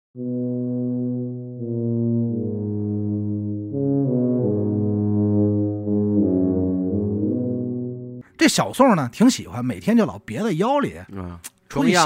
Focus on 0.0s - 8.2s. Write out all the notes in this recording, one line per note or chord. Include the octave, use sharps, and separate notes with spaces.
B2
A#2
G#2
C#3
B2
G#2
G#2
F#2
F#2
G#2
B2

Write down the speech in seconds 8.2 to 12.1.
这小宋呢挺喜欢，每天就老别在腰里，嗯，出去装。